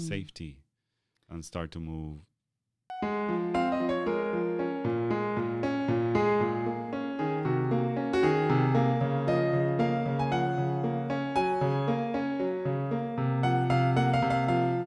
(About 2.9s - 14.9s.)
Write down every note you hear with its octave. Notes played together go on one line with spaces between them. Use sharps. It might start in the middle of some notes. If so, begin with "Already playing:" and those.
Already playing: F#5
G#3
F3
C4 F5
D#5
F3
C#5
G#3 A#4
F3
C#4
A#2
G#3
A#2
C#4
A#2
G#3 G#4
A#2
A#3
C#4
D#3 G#4
C3 F#4
A#3
C#4
F#4
D#3 G#4
C3
A#3
C#3
F3 D#5
C#3
A#3 F5
C#3
G#5
F3 F#5
C#3
A#3
C#4
F#3 G#5
C#3
A#3
C#4
F#3
C#3
A#3
C3
F3 F#5
C3 F5
A#3 F#5
F5
C3
F5
F3 F5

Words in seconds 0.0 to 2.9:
safety and start to move